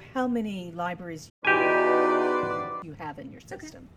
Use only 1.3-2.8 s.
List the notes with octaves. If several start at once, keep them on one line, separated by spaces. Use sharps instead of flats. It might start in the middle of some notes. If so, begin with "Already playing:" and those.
E2 D#4 F#4 G4 B4 C5 D5 G#5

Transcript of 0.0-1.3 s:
how many libraries